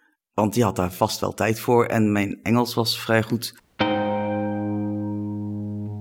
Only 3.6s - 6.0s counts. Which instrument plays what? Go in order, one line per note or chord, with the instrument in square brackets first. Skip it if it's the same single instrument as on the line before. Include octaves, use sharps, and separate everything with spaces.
[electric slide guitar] G#2 D#4 C5 G5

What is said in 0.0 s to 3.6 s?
Want die had daar vast wel tijd voor en mijn Engels was vrij goed.